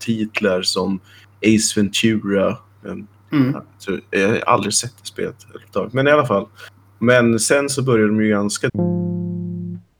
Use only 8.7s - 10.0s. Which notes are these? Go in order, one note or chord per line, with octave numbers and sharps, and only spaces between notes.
G#2 F3